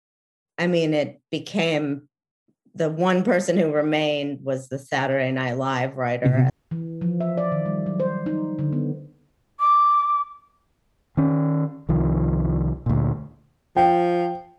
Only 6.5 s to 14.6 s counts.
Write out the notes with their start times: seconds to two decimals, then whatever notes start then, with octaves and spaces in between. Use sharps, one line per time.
6.71 E3
7.01 F3
7.20 E5
7.38 D5
7.52 D#3
7.66 G3
7.86 F#3
8.00 C5
8.26 D#4
8.59 D3
8.73 B3
9.60 D6
11.17 D#3 C#4
11.89 C2 D#3 F3
12.86 D2 A#2
13.76 F3 G5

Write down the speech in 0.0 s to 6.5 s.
I mean, it became the one person who remained was the Saturday Night Live writer, Mhm.